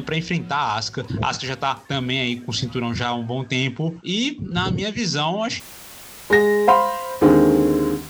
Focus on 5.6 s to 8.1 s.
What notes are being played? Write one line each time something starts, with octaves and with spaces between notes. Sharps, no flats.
G#3 A#6
C5 F5 B5 C6
D#2 D3 D#3 G#3 C4